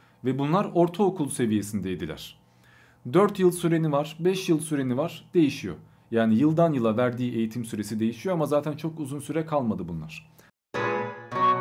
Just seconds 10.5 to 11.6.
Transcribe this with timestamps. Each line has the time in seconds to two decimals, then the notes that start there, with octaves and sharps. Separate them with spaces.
10.74 A#2 G#3 G#4 B4
11.32 B2 F#3